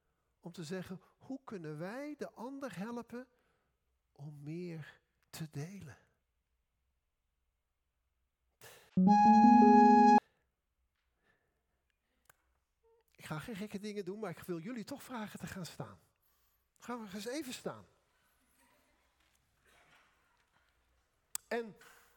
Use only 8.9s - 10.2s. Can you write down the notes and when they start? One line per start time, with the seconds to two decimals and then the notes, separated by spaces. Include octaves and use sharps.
8.97 F#3
9.07 G#3 G#5
9.25 A3
9.44 B3
9.62 G#4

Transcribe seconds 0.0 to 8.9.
Om te zeggen, hoe kunnen wij de ander helpen om meer te delen?